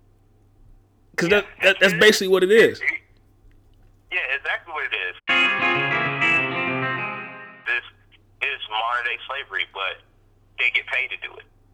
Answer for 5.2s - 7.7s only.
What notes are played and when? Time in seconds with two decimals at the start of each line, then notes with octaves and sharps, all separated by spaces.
5.29 C4 F4 G#4 C#5
5.45 G3
5.60 C4 F4 G#4 C#5
5.75 C#3
5.91 E3 A#3 E4
6.05 C#3
6.21 E3 A#3 E4
6.37 C3
6.51 F3 C4
6.67 C3
6.82 F3 C4
6.98 G#3